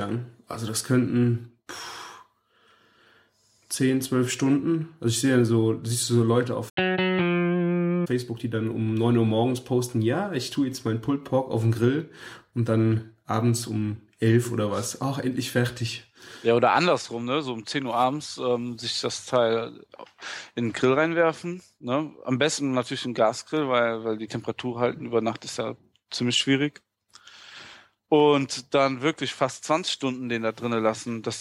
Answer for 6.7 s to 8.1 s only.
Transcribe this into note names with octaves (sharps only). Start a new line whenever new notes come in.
F#3
F#3
F3